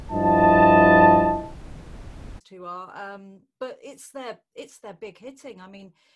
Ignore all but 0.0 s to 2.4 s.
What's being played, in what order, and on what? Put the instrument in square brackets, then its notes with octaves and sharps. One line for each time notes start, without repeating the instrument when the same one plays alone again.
[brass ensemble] G2 F3 E4 D#5 A5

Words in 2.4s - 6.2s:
two are um, but it's their it's their big hitting. I mean